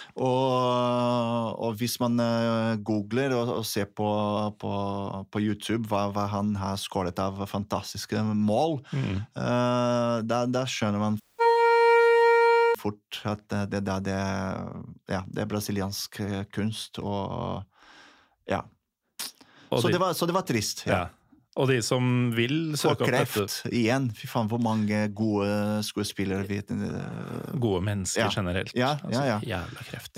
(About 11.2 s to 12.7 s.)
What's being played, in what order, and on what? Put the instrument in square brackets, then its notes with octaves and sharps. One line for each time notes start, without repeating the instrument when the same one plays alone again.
[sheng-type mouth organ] A#4